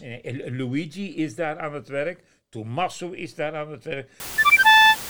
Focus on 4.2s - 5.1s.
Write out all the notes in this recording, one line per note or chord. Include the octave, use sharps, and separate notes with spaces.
A6
D6
D7
G6
A5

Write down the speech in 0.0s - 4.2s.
nee, nee. Luigi is daar aan het werk. Tommaso is daar aan het werk.